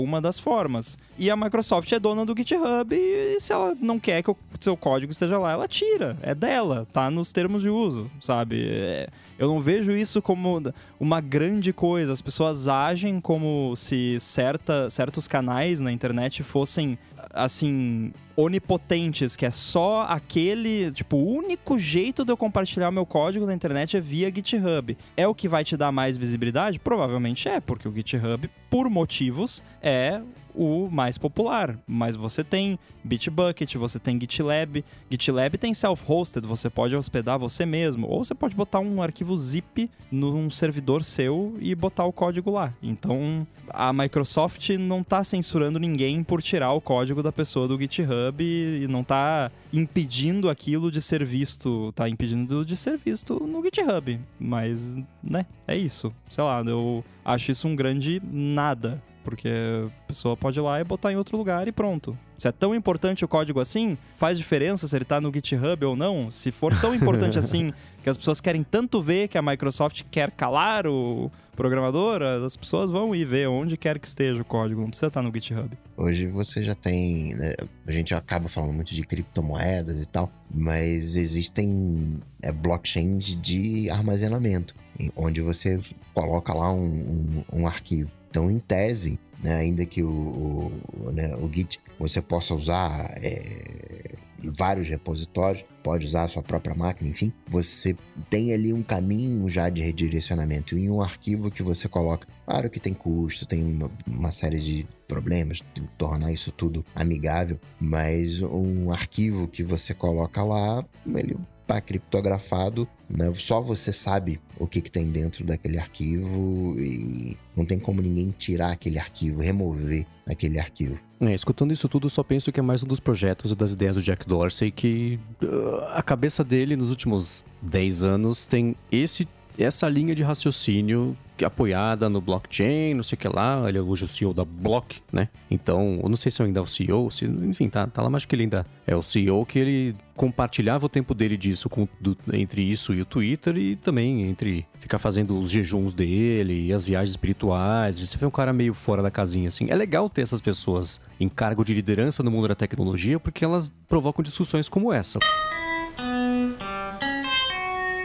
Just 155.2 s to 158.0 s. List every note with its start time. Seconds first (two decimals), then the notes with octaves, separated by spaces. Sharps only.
155.22 D#5
155.52 E4
155.99 B3
156.61 G3
157.02 C#4
157.24 C5
157.50 F#4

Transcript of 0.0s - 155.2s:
uma das formas. E a Microsoft é dona do GitHub e se ela não quer que o seu código esteja lá, ela tira. É dela, tá nos termos de uso, sabe? É, eu não vejo isso como uma grande coisa. As pessoas agem como se certa, certos canais na internet fossem, assim, onipotentes, que é só aquele, tipo, o único jeito de eu compartilhar meu código na internet é via GitHub. É o que vai te dar mais visibilidade? Provavelmente é, porque o GitHub, por motivos, é o mais popular. Mas você tem Bitbucket, você tem GitLab. GitLab tem self-hosted, você pode hospedar você mesmo. Ou você pode botar um arquivo zip num servidor seu e botar o código lá. Então a Microsoft não está censurando ninguém por tirar o código da pessoa do GitHub e não está impedindo aquilo de ser visto. Tá impedindo de ser visto no GitHub. Mas, né, é isso. Sei lá, eu acho isso um grande nada porque a pessoa pode ir lá e botar em outro lugar e pronto. Se é tão importante o código assim, faz diferença se ele está no GitHub ou não? Se for tão importante assim, que as pessoas querem tanto ver que a Microsoft quer calar o programador, as pessoas vão ir ver onde quer que esteja o código, não precisa estar no GitHub. Hoje você já tem. Né, a gente acaba falando muito de criptomoedas e tal, mas existem é, blockchains de armazenamento, onde você coloca lá um, um, um arquivo. Então, em tese, né, ainda que o, o, né, o Git você possa usar é, vários repositórios, pode usar a sua própria máquina, enfim, você tem ali um caminho já de redirecionamento em um arquivo que você coloca. Claro que tem custo, tem uma, uma série de problemas, tornar isso tudo amigável, mas um arquivo que você coloca lá, ele está criptografado, né? só você sabe o que, que tem dentro daquele arquivo e não tem como ninguém tirar aquele arquivo, remover aquele arquivo. É, escutando isso tudo, só penso que é mais um dos projetos e das ideias do Jack Dorsey que uh, a cabeça dele nos últimos 10 anos tem esse essa linha de raciocínio apoiada no blockchain, não sei o que lá. Ele é hoje o CEO da Block, né? Então, eu não sei se ainda é o CEO, se, enfim, tá, tá lá, mas que ele ainda é o CEO que ele compartilhava o tempo dele disso com, do, entre isso e o Twitter e também entre ficar fazendo os jejuns dele e as viagens espirituais. Você vê um cara meio fora da casinha, assim. É legal ter essas pessoas em cargo de liderança no mundo da tecnologia porque elas provocam discussões como essa,